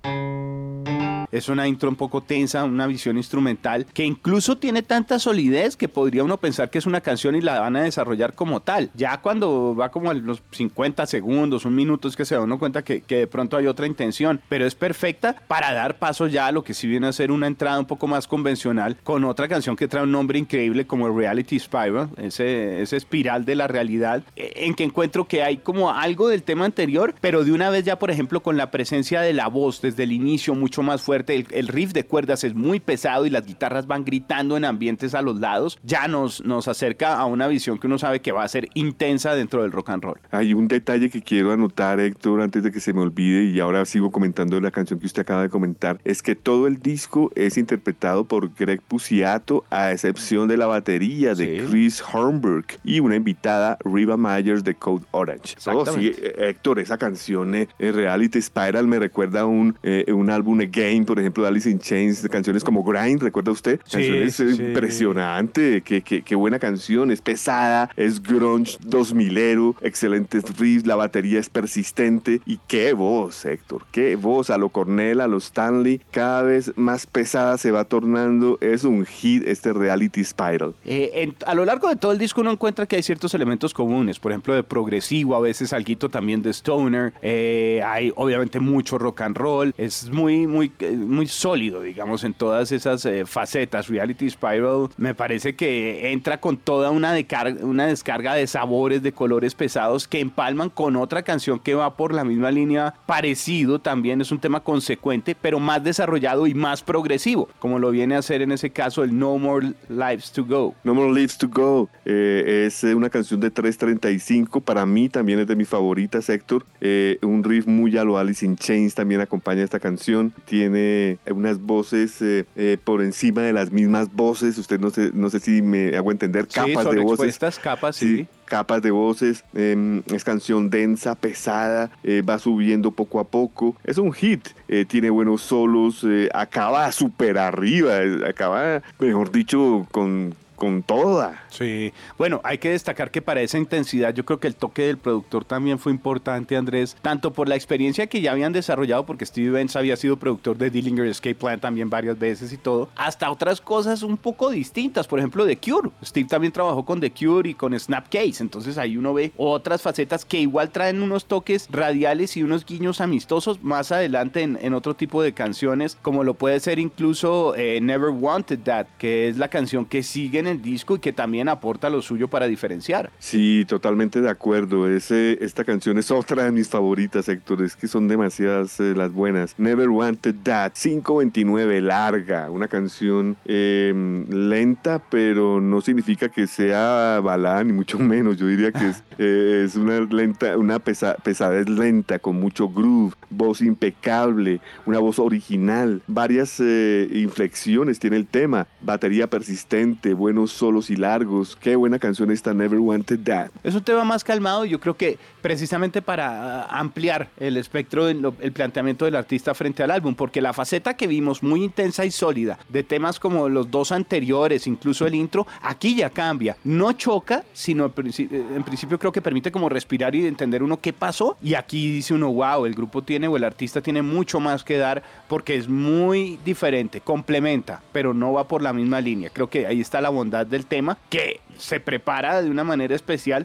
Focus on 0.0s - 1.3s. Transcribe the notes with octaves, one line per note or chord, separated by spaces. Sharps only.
C#3
D3
G3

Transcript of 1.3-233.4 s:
Es una intro un poco tensa, una visión instrumental que incluso tiene tanta solidez que podría uno pensar que es una canción y la van a desarrollar como tal. Ya cuando va como a los 50 segundos, un minuto, es que se da uno cuenta que, que de pronto hay otra intención, pero es perfecta para dar paso ya a lo que si viene a ser una entrada un poco más convencional con otra canción que trae un nombre increíble como Reality Spiral, ese, ese espiral de la realidad, en que encuentro que hay como algo del tema anterior, pero de una vez ya, por ejemplo, con la presencia de la voz desde el inicio mucho más fuerte, el, el riff de cuerdas es muy pesado y las guitarras van gritando en a los lados, ya nos, nos acerca a una visión que uno sabe que va a ser intensa dentro del rock and roll. Hay un detalle que quiero anotar, Héctor, antes de que se me olvide, y ahora sigo comentando la canción que usted acaba de comentar, es que todo el disco es interpretado por Greg Puciato, a excepción de la batería de Chris Hornberg y una invitada, Riva Myers de Code Orange. Oh, sí, Héctor, esa canción eh, Reality Spiral me recuerda a un, eh, un álbum Again, por ejemplo, de Alice in Chains, de canciones como Grind, ¿recuerda usted? Canciones sí, impresionante, qué, qué, qué, buena canción, es pesada, es grunge 2000ero, excelentes riffs, la batería es persistente y qué voz, Héctor, qué voz a lo Cornell, a lo Stanley, cada vez más pesada se va tornando, es un hit este Reality Spiral. Eh, a lo largo de todo el disco uno encuentra que hay ciertos elementos comunes, por ejemplo de progresivo, a veces algo también de stoner, eh, hay obviamente mucho rock and roll, es muy, muy, eh, muy sólido, digamos, en todas esas eh, facetas. Reality Spiral me parece que entra con toda una, descarga de sabores, de colores pesados que empalman con otra canción que va por la misma línea parecido, también es un tema consecuente, pero más desarrollado y más progresivo, como lo viene a hacer en ese caso el No More Lives to Go. No More Lives to Go es una canción de 335, para mí también es de mis favoritas, Héctor. Eh, un riff muy a lo Alice in Chains también acompaña esta canción. Tiene unas voces eh, eh, por encima de las mismas voces. Usted no sé, no sé si me hago entender. Capas de voces. capas, sí. capas de voces, em, es canción densa, pesada, va subiendo poco a poco. Es un hit, tiene buenos solos, acaba súper arriba, acaba, mejor dicho, con, con toda. Sí, bueno, hay que destacar que para esa intensidad yo creo que el toque del productor también fue importante, Andrés, tanto por la experiencia que ya habían desarrollado, porque Steve Benz había sido productor de Dillinger Escape Plan también varias veces y todo, hasta otras cosas un poco distintas, por ejemplo The Cure. Steve también trabajó con The Cure y con Snapcase, entonces ahí uno ve otras facetas que igual traen unos toques radiales y unos guiños amistosos más adelante en, otro tipo de canciones, como lo puede ser incluso eh, Never Wanted That, que es la canción que sigue en el disco y que también aporta lo suyo para diferenciar. Sí, totalmente de acuerdo. Ese, esta canción es otra de mis favoritas, Héctor. Es que son demasiadas eh, las buenas. Never Wanted That, 529, larga. Una canción em, lenta, pero no significa que sea balada, ni mucho menos. Yo diría que es, eh, es una, lenta, una pesadez lenta, con mucho groove, voz impecable, una voz original, varias eh, inflexiones tiene el tema, batería persistente, buen solos y largos. Qué buena canción esta Never Wanted That. Es un tema más calmado yo creo que precisamente para ah, ampliar el espectro del el planteamiento del artista frente al álbum, porque la faceta que vimos muy intensa y sólida de temas como los dos anteriores, incluso el intro, aquí ya cambia. No choca, sino en principio creo que permite como respirar y entender uno qué pasó. Y aquí dice uno, wow, el grupo tiene o el artista tiene mucho más que dar porque es muy diferente, complementa, pero no va por la misma línea. Creo que ahí está la bondad del tema, que se prepara de una manera especial